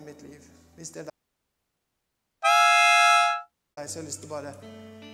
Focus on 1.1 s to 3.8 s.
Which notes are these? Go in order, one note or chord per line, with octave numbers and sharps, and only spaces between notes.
F5 G#5 E6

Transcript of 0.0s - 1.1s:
mitt liv. Hvis det er